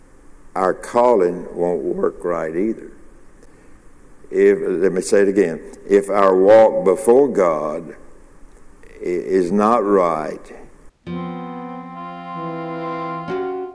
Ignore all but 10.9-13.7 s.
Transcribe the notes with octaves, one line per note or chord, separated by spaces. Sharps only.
F3 B3 C4
F4
E3
C#4 F#4 G4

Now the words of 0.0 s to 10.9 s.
our calling won't work right either. If, let me say it again. If our walk before God is not right,